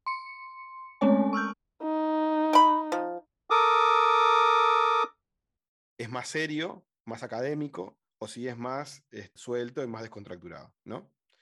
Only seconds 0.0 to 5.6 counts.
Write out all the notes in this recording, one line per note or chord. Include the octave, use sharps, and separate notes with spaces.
C6 C#7
G#3 A3 C4 C#4 C#5 G#5
C#6 E6 F6 G6
D#4
G5 B5
F3
A4 A#4 D6 D#6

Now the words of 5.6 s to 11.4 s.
Es más serio, más académico, o si es más suelto y más descontracturado, ¿no?